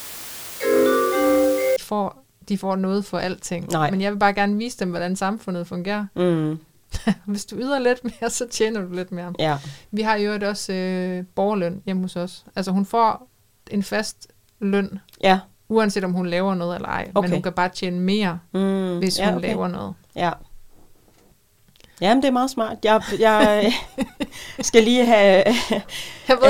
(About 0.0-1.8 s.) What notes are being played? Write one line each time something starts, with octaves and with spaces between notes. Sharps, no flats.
C4 E4 G#4 A#4 C5 C#5
F#4 A#4 D6
D4 G4 C5 G5
C5 C#5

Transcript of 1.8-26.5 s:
får, de får noget for alting. Nej. Men jeg vil bare gerne vise dem, hvordan samfundet fungerer. Mm. Hvis du yder lidt mere, så tjener du lidt mere. Ja. Vi har jo også øh, borgerløn hjemme hos os. Altså hun får en fast løn, Ja. uanset om hun laver noget eller ej. Men Okay. hun kan bare tjene mere, Mm. hvis ja, hun okay. laver noget. Ja. Jamen, det er meget smart. Jeg, jeg skal lige have, Jeg ved